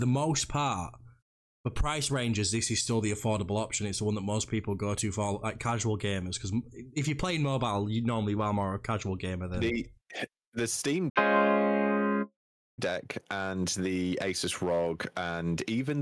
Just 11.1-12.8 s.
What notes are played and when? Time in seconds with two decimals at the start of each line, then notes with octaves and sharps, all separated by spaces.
11.17 G#3 C#4 F4 G#4 C5